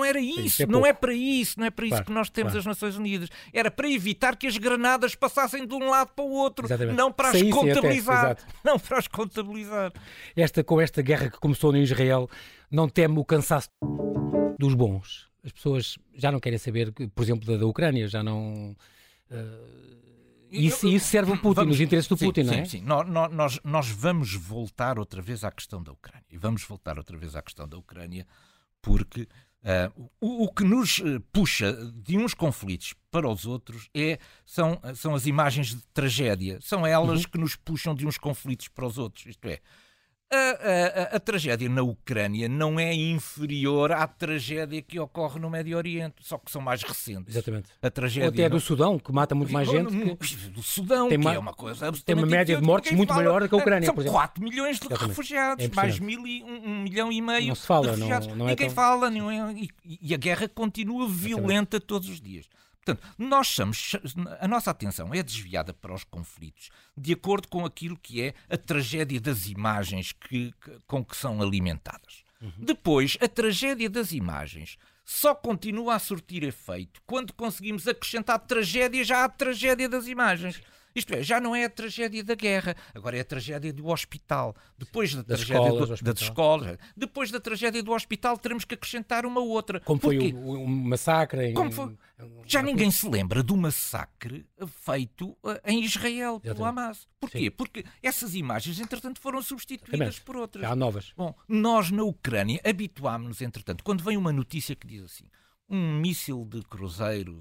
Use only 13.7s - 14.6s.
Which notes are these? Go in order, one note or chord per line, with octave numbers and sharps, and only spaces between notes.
D2
D3 G#3 D4
D2
D3 G#3 D4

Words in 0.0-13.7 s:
era isso, Sim, é não é para isso, não é para isso claro, que nós temos claro. as Nações Unidas. Era para evitar que as granadas passassem de um lado para o outro, Exatamente. não para as contabilizar. Até, não para as contabilizar. Esta, com esta guerra que começou em Israel, não teme o cansaço